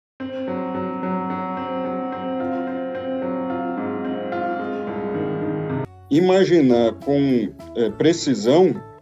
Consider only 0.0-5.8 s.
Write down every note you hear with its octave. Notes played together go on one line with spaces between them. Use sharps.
C4
F#3
F#3
F#3
F#3
C4
F#3
C4
F4
C4
C4
F#3
F4
G#2
C4
F4
G#3
C2
D#3
D#3
C3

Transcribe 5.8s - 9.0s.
imaginar com é, precisão